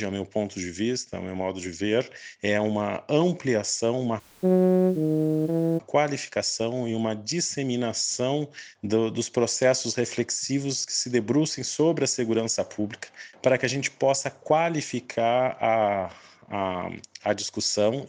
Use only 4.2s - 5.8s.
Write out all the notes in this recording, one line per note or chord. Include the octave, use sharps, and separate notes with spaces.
F#3
D#3
E3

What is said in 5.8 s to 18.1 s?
qualificação e uma disseminação do, dos processos reflexivos que se debrucem sobre a segurança pública, para que a gente possa qualificar a, a, a, discussão